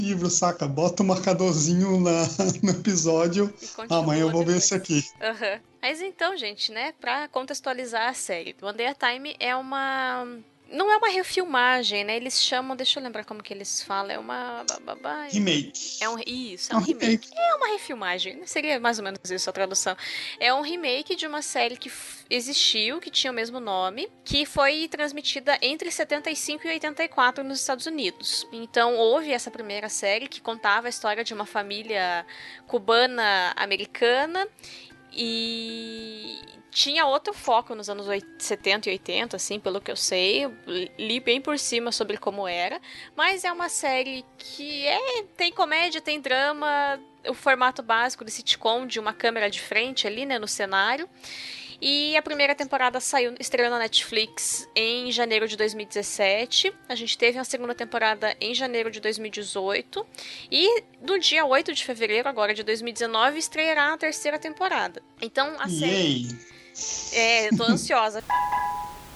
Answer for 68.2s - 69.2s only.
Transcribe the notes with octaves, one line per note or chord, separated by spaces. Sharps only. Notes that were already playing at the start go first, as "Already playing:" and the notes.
G#5 B5
G#5 B5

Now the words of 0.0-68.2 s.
livro, saca? Bota um marcadorzinho na, no episódio. Amanhã eu vou ver esse aqui. Uhum. Mas então, gente, né, pra contextualizar a série, One Day at Time é uma não é uma refilmagem, né? Eles chamam, deixa eu lembrar como que eles falam, é uma. Remake. É um, isso, é, é um, remake. remake. É uma refilmagem, né? seria mais ou menos isso a tradução. É um remake de uma série que existiu, que tinha o mesmo nome, que foi transmitida entre 75 e 84 nos Estados Unidos. Então houve essa primeira série que contava a história de uma família cubana americana e tinha outro foco nos anos 70 e 80, assim, pelo que eu sei. li bem por cima sobre como era. Mas é uma série que é, tem comédia, tem drama, o formato básico de sitcom, de uma câmera de frente ali, né, no cenário. E a primeira temporada saiu, estreou na Netflix em janeiro de 2017. A gente teve uma segunda temporada em janeiro de 2018. E no dia 8 de fevereiro, agora de 2019, estreará a terceira temporada. Então a série. É, eu tô ansiosa